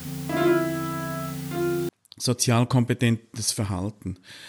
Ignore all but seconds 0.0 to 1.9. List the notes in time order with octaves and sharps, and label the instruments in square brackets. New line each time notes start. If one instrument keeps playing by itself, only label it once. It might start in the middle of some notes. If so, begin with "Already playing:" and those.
Already playing: [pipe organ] E2 D3 F3 C4
[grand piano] E4
F4
E4
F4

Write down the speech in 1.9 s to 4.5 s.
sozial kompetentes Verhalten.